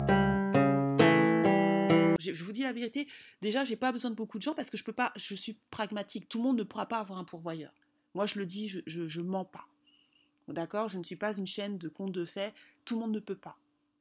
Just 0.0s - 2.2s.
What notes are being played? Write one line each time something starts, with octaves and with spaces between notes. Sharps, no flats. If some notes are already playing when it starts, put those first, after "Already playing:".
Already playing: C#2
G3
C#3
E3 A3
G3
E3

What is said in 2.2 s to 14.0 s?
Je vous dis la vérité. Déjà, j'ai pas besoin de beaucoup de gens parce que je peux pas. Je suis pragmatique. Tout le monde ne pourra pas avoir un pourvoyeur. Moi, je le dis, je, je, mens pas. D'accord? Je ne suis pas une chaîne de contes de faits. Tout le monde ne peut pas.